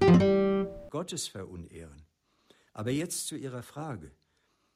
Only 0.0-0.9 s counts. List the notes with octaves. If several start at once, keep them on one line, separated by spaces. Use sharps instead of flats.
G4
F3
C4
G3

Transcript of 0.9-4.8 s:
Gottes verunehren. Aber jetzt zu Ihrer Frage.